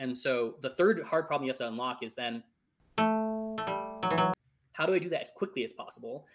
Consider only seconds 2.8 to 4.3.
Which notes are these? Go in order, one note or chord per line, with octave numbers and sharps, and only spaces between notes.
A3
A3
G3
F#3
E3
F#3